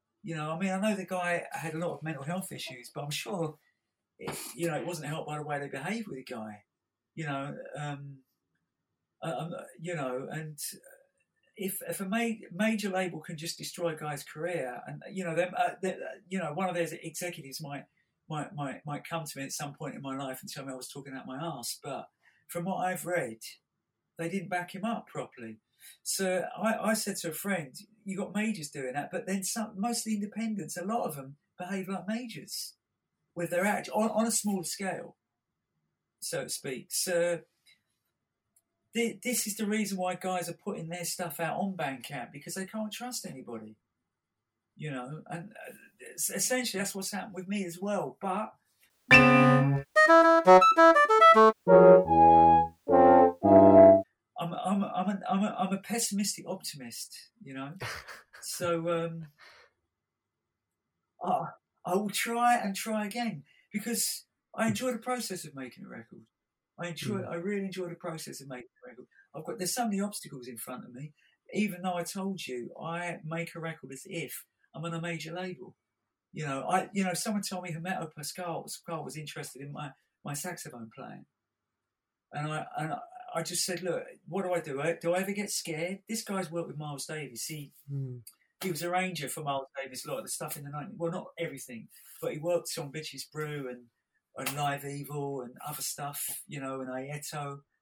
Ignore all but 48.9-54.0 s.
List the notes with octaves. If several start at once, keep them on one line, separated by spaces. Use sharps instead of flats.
C#3 B3 C4 A6 D7 E7
D#5
E4
E4
F#3
E6
E4
D5
A4
E5
A3
F3 F#3 G#4 A#4 C#5
E2 G#5
F2 C4 C#4 F4 A4
G2 D#4 F4 G#4 E5